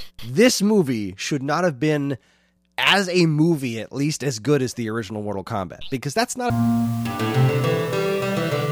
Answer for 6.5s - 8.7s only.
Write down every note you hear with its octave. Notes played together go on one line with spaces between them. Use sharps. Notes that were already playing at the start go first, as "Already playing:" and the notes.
Already playing: A#2
G2
A2
C3
D3
E3
G3
G3
E3
D3